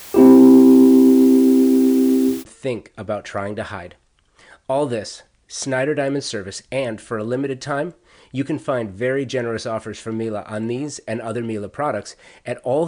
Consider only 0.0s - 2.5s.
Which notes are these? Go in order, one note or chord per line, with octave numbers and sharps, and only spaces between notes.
C4 E4 G4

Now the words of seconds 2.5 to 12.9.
think about trying to hide. All this, Snyder Diamond service, and for a limited time, you can find very generous offers from Miele on these and other Miele products at all